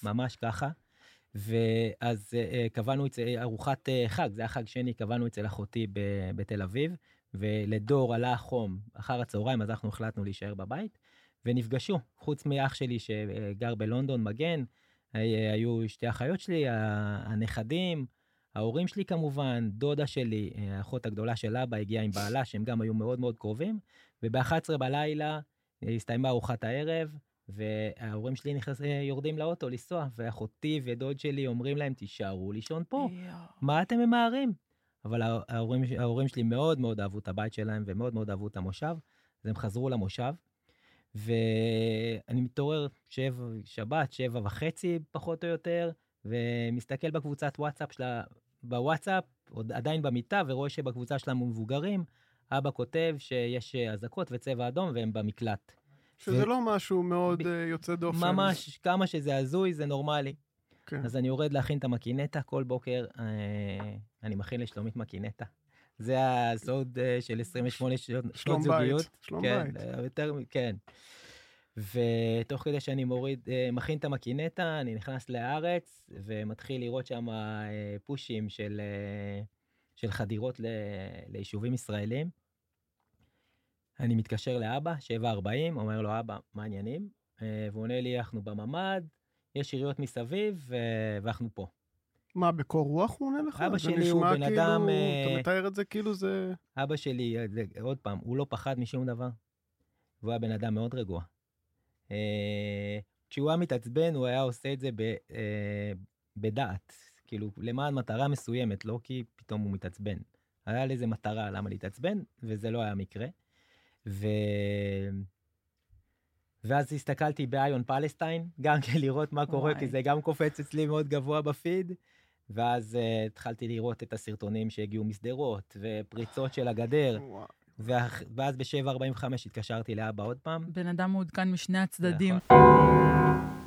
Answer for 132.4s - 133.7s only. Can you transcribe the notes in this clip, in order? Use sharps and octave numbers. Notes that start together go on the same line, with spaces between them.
D#1 G#1 D2 B4 F#5 C6